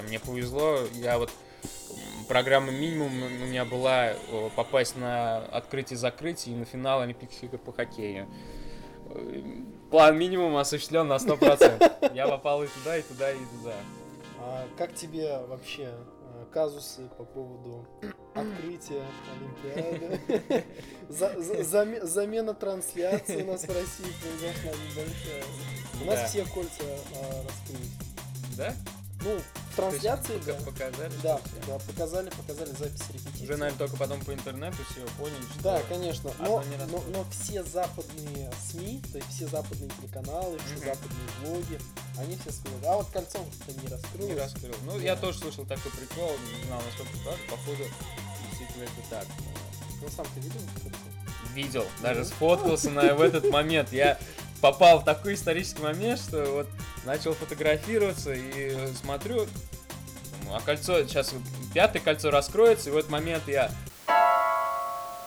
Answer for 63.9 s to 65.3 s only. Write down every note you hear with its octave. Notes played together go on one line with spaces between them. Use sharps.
C#5 E5 F5 A5 B5 C#6